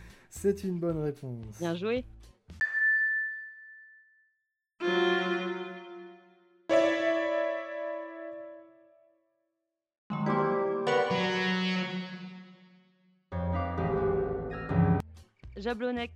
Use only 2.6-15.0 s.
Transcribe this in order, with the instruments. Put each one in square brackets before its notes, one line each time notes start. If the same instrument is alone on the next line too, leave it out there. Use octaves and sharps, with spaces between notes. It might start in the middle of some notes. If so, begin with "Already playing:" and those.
[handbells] A6
[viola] F#3 F4
[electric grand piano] E4 C#5 D5 E5
[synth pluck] D#3 F#3 G#3
[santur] G3 C5 D6 [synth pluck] A#3 E4
[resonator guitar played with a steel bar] B3 [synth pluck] A#4 D5 C#6
[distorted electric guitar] F#3
[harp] F2 C#5
C4 D#4 B4 F5 D6
D#1 A1 G#3 A3 G4 F5
F#4
E6 F6 G#6 A#6 D#7
C#2 G2 E3 F3 G3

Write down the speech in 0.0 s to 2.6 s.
C'est une bonne réponse. Bien joué.